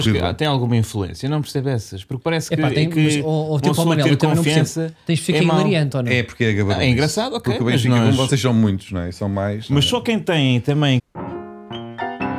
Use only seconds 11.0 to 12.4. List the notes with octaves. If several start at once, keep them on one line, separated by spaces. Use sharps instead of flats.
E1 A#1 F#2
G#3 F4
A#2 F#7 G7
B3 G4 F5 F#5 A#5 A6
F1 C2 G2 C3 G#5 E7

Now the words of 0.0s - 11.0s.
que bem. tem alguma influência? Eu não percebo essas. Porque parece que, Epá, tem, é que mas, uma teu pessoa Palmanel, ter confiança Tens de ficar é hilariante ou não? É porque é gabarito. Ah, é engraçado, ok, Porque o Benfica, nós- como vocês são muitos, não é? São mais. Mas é? só quem tem também